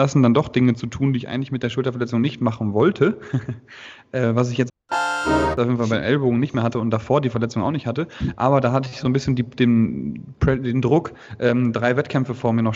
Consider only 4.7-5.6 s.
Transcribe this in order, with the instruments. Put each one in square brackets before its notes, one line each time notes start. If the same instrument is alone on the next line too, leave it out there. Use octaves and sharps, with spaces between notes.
[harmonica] D3 C5 F6 [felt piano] F5 G#5 A5
[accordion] D#2 D#4 [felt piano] C#3 G3 E4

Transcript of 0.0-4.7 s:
lassen, dann doch Dinge zu tun, die ich eigentlich mit der Schulterverletzung nicht machen wollte, äh, was ich jetzt